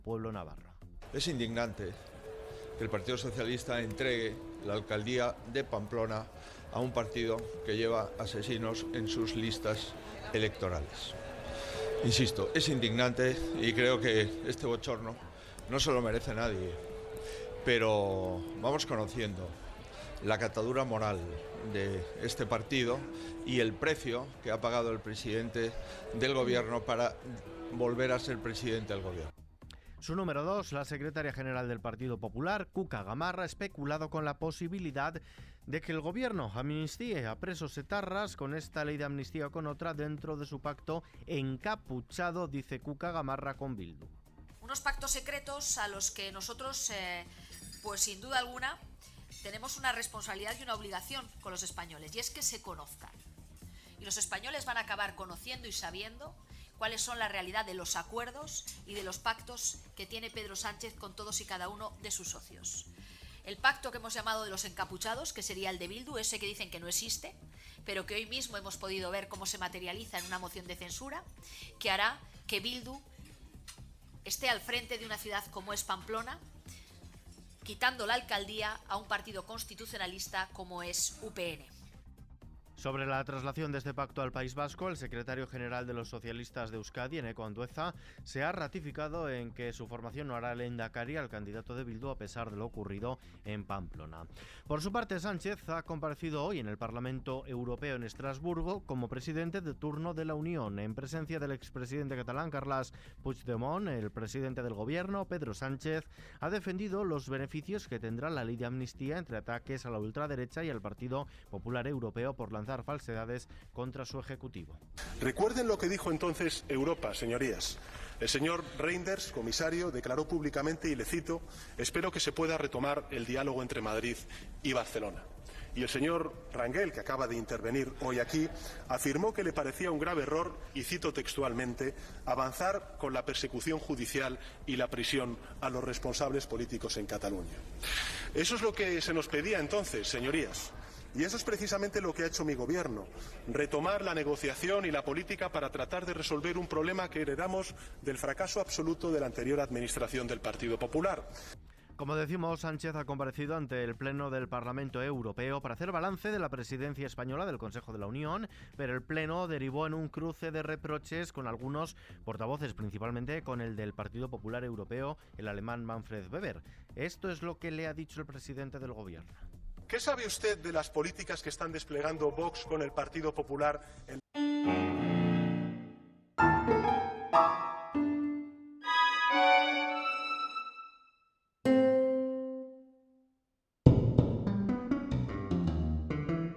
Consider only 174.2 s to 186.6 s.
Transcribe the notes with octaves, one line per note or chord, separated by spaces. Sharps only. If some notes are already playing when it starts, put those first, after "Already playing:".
D4
F#2 G#3
F2 A#2 D3
D#2 A2 A5 F6
A#3 A4
G5 G#5
E5 G#5 A#5 C#6 D6 E6
D4
B5 D#6 G#6
D4 C#5 F#5 D7
E6
C4
A#2
A2
G3
B3
C#4
B1
G2
F2
D#2
D3
E3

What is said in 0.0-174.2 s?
Pueblo Navarro. Es indignante que el Partido Socialista entregue la alcaldía de Pamplona a un partido que lleva asesinos en sus listas electorales. Insisto, es indignante y creo que este bochorno no se lo merece nadie, pero vamos conociendo la catadura moral de este partido y el precio que ha pagado el presidente del gobierno para volver a ser presidente del gobierno. Su número dos, la secretaria general del Partido Popular, Cuca Gamarra, ha especulado con la posibilidad de que el gobierno amnistíe a presos etarras con esta ley de amnistía o con otra dentro de su pacto encapuchado, dice Cuca Gamarra con Bildu. Unos pactos secretos a los que nosotros, eh, pues sin duda alguna, tenemos una responsabilidad y una obligación con los españoles, y es que se conozcan. Y los españoles van a acabar conociendo y sabiendo cuáles son la realidad de los acuerdos y de los pactos que tiene Pedro Sánchez con todos y cada uno de sus socios. El pacto que hemos llamado de los encapuchados, que sería el de Bildu, ese que dicen que no existe, pero que hoy mismo hemos podido ver cómo se materializa en una moción de censura, que hará que Bildu esté al frente de una ciudad como es Pamplona, quitando la alcaldía a un partido constitucionalista como es UPN. Sobre la traslación de este pacto al País Vasco, el secretario general de los socialistas de Euskadi, Eneco Andueza, se ha ratificado en que su formación no hará Endacari al candidato de Bildu a pesar de lo ocurrido en Pamplona. Por su parte, Sánchez ha comparecido hoy en el Parlamento Europeo en Estrasburgo como presidente de turno de la Unión, en presencia del expresidente catalán Carles Puigdemont, el presidente del gobierno, Pedro Sánchez, ha defendido los beneficios que tendrá la ley de amnistía entre ataques a la ultraderecha y al Partido Popular Europeo por lanzar falsedades contra su ejecutivo. Recuerden lo que dijo entonces Europa, señorías. El señor Reinders, comisario, declaró públicamente, y le cito, espero que se pueda retomar el diálogo entre Madrid y Barcelona. Y el señor Rangel, que acaba de intervenir hoy aquí, afirmó que le parecía un grave error, y cito textualmente, avanzar con la persecución judicial y la prisión a los responsables políticos en Cataluña. Eso es lo que se nos pedía entonces, señorías. Y eso es precisamente lo que ha hecho mi Gobierno, retomar la negociación y la política para tratar de resolver un problema que heredamos del fracaso absoluto de la anterior Administración del Partido Popular. Como decimos, Sánchez ha comparecido ante el Pleno del Parlamento Europeo para hacer balance de la presidencia española del Consejo de la Unión, pero el Pleno derivó en un cruce de reproches con algunos portavoces, principalmente con el del Partido Popular Europeo, el alemán Manfred Weber. Esto es lo que le ha dicho el presidente del Gobierno ¿Qué sabe usted de las políticas que están desplegando Vox con el Partido Popular en